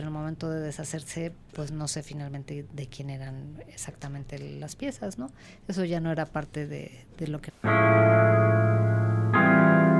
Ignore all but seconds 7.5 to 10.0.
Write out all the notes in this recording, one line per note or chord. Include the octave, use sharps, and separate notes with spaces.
A2 F3 G#3 C#4 E4
E3 G3 C4 F4 G#4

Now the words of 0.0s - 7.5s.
en el momento de deshacerse, pues no sé finalmente de quién eran exactamente las piezas, ¿no? Eso ya no era parte de, de lo que